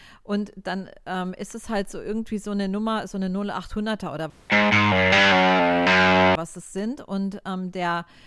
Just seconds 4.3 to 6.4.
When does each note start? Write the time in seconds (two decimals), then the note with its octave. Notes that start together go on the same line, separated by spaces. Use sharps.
4.52 G#2
4.72 G#2
4.92 F#2
5.12 G2
5.32 F#2
5.60 F2
5.86 F#2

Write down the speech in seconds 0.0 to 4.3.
und dann ähm, ist es halt so irgendwie so eine Nummer, so eine 0800er oder